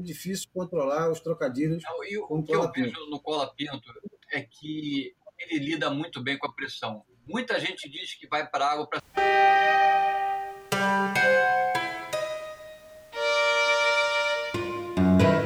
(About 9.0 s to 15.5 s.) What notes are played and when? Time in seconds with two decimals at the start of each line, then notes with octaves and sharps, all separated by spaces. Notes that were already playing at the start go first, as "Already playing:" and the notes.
9.17 G4 D#5 G5
10.72 G3
11.15 C5 F#5 G#5
11.75 E4
12.13 D#5
13.14 A#4 D5
14.54 F4
14.97 F#2
15.19 D#3 E4 B4